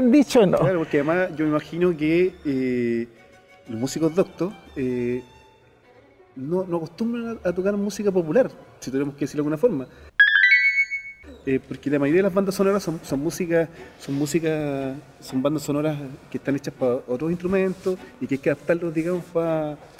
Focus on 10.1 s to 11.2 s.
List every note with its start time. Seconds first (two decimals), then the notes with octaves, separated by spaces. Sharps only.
10.20 G#6
10.28 A6
10.35 G6
10.43 B6
10.51 C#7